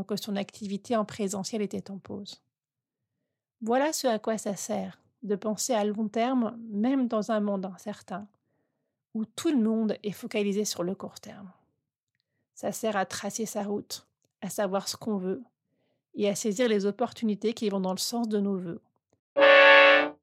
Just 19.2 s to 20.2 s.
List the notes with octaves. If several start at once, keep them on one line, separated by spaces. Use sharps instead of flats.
F2 D3 D4 C#5